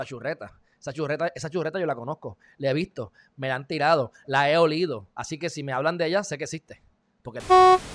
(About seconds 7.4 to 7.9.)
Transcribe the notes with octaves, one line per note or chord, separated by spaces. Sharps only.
F#4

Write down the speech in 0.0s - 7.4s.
la churreta. Esa churreta, esa churreta yo la conozco, la he visto, me la han tirado, la he olido. Así que si me hablan de ella, sé que existe, porque